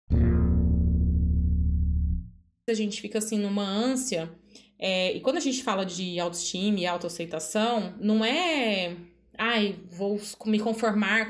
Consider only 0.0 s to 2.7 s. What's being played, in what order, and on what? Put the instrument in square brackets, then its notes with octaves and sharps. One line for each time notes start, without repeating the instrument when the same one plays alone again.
[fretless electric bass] D1 F2 A#2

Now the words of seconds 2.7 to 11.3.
a gente fica assim numa ânsia é, e quando a gente fala de autoestima e autoaceitação, não é. Ai, vou me conformar